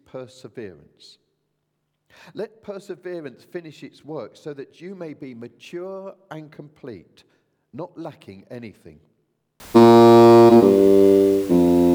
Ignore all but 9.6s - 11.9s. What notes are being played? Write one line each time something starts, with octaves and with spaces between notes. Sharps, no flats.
A#2
A#2
G2
F2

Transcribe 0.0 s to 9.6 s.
perseverance. Let perseverance finish its work so that you may be mature and complete not lacking anything.